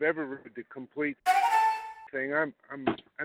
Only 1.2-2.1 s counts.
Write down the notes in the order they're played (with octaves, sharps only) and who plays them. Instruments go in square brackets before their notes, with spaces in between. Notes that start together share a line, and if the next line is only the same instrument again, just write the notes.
[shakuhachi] F#5
G5
A#5
A5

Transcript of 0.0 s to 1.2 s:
ever read the complete